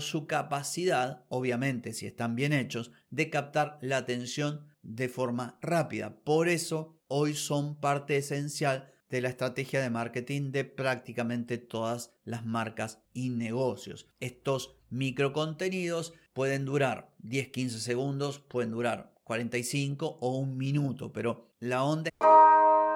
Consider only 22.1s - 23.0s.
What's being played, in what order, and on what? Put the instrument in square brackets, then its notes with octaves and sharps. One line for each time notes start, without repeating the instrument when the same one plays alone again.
[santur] G#3 D#4 C5 D6